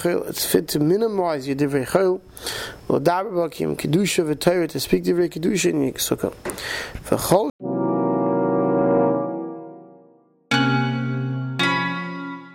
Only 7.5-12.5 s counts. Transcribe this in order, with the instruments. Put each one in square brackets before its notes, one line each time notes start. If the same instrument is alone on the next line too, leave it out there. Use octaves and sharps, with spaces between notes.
[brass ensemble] C3 D#3 E3 F#3 A#3
[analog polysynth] C3 [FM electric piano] A#3 [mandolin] C#4 F#6
[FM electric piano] F3 [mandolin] C#4 B5